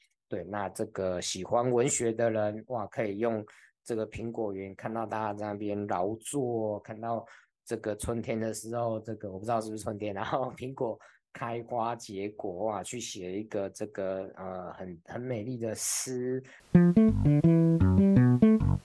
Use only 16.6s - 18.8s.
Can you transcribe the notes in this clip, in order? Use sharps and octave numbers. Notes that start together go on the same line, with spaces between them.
F3
A3
G1
D3
E3
F#2
G3
B2
A3
F#1